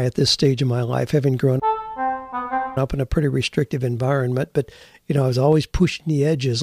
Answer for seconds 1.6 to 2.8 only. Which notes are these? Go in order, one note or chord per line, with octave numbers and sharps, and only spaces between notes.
A4
C4
B3
C4